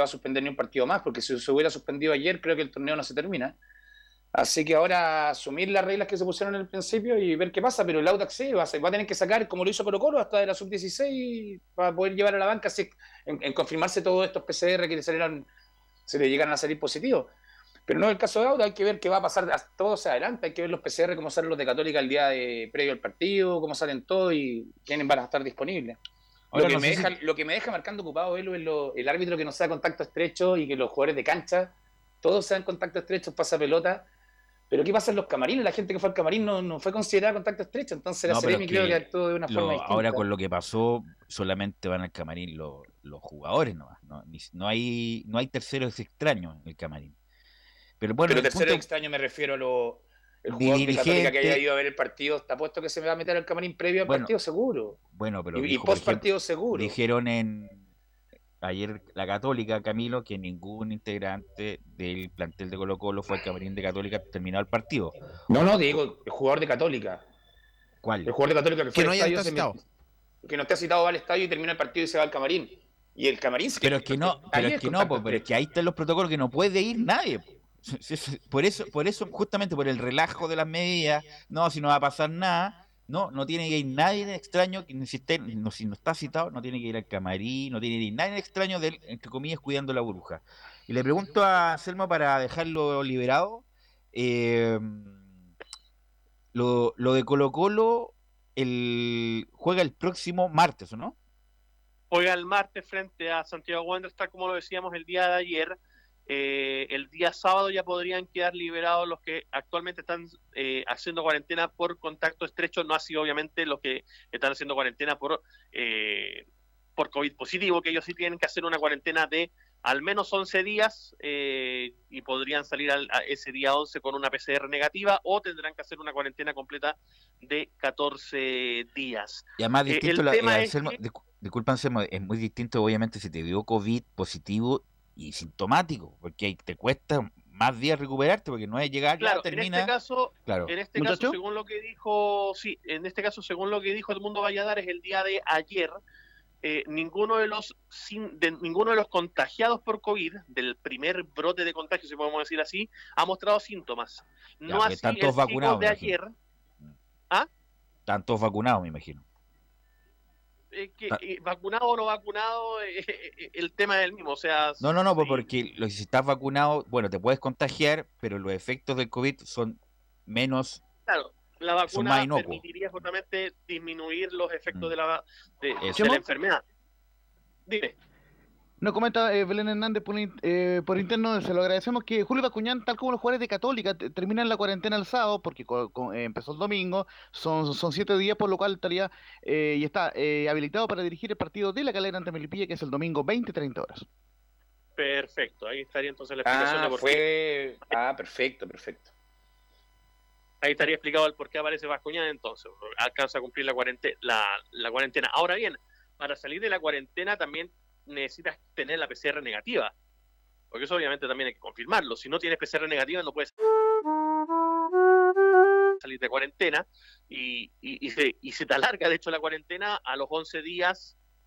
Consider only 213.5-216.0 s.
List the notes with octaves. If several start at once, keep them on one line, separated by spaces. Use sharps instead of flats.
A4
D#4
E4
F#4
G4
F#4
G4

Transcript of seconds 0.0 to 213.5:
va a suspender ni un partido más, porque si se hubiera suspendido ayer, creo que el torneo no se termina. Así que ahora asumir las reglas que se pusieron en el principio y ver qué pasa, pero el Audax sí, va, a, tener que sacar, como lo hizo Colo Colo, hasta de la sub-16 para poder llevar a la banca en, confirmarse todos estos PCR que le salieran, se le llegan a salir positivos. Pero no es el caso de Auda, hay que ver qué va a pasar todo se adelante, hay que ver los PCR, cómo salen los de Católica el día de, previo al partido, cómo salen todos y quiénes van a estar disponibles. lo, que me deja, lo que me deja marcando ocupado es el árbitro que no sea contacto estrecho y que los jugadores de cancha todos sean contacto estrecho, pasa pelota. Pero ¿qué pasa en los camarines? La gente que fue al camarín no, fue considerada contacto estrecho, entonces la Seremi creo que actuó de una forma distinta. Ahora con lo que pasó, solamente van al camarín los, jugadores nomás. No, no, hay, no hay terceros extraños en el camarín. Pero bueno, Pero tercero extraño me refiero a lo. El jugador de Católica que haya ido a ver el partido, está puesto que se me va a meter al camarín previo al partido seguro. Bueno, pero. Y, post partido seguro. Dijeron en. Ayer la Católica, Camilo, que ningún integrante del plantel de Colo Colo fue al camarín de Católica terminado el partido. No, no, digo, el jugador de Católica. ¿Cuál? El jugador de Católica que fue que no haya estado que no esté citado va al estadio y termina el partido y se va al camarín. Y el camarín Pero es que no, pero es que no, pero es que ahí están los protocolos que no puede ir nadie. Por eso, por eso, justamente por el relajo de las medidas, no, si no va a pasar nada, no, no tiene que ir nadie extraño, que si, no, si no está citado, no tiene que ir al camarín, no tiene que ir nadie extraño, de, entre comillas, cuidando la burbuja. Y le pregunto a Selma para dejarlo liberado, eh, lo, lo de Colo Colo el, juega el próximo martes, ¿o no? Juega el martes frente a Santiago Wanderers, tal como lo decíamos el día de ayer. Eh, el día sábado ya podrían quedar liberados los que actualmente están eh, haciendo cuarentena por contacto estrecho, no así obviamente los que están haciendo cuarentena por, eh, por COVID positivo, que ellos sí tienen que hacer una cuarentena de al menos 11 días eh, y podrían salir al, ese día 11 con una PCR negativa o tendrán que hacer una cuarentena completa de 14 días. Y además eh, distinto, la, eh, es es muy distinto obviamente si te dio COVID positivo y sintomático, porque te cuesta más días recuperarte porque no es llegar claro, termina en este caso claro. en este caso según lo que dijo sí en este caso según lo que dijo el mundo Valladar es el día de ayer eh, ninguno de los sin, de, ninguno de los contagiados por COVID del primer brote de contagio, si podemos decir así, ha mostrado síntomas. No así están todos vacunados de ayer. ¿Ah? Están todos vacunados, me imagino. Eh, que, eh, vacunado o no vacunado, el tema es el mismo. O sea, no, no, no, pues porque lo, si estás vacunado, bueno, te puedes contagiar, pero los efectos del COVID son menos claro la vacuna permitiría justamente disminuir los efectos mm. de la, de, la enfermedad. Dime. Nos comenta eh, Belén Hernández por, eh, por, interno, se lo agradecemos que Julio Bacuñán, tal como los jugadores de Católica, terminan la cuarentena el sábado, porque eh, empezó el domingo, son, son siete días, por lo cual estaría y está habilitado para dirigir el partido de la calera ante Melipilla, que es el domingo 20-30 horas. Perfecto, ahí estaría entonces la explicación ah, de fue... Ah, perfecto, perfecto. Ahí estaría explicado el por qué aparece Vascoñán entonces. Alcanza a cumplir la cuarentena, la, cuarentena. Ahora bien, para salir de la cuarentena también necesitas tener la PCR negativa. Porque eso obviamente también hay que confirmarlo. Si no tienes PCR negativa no puedes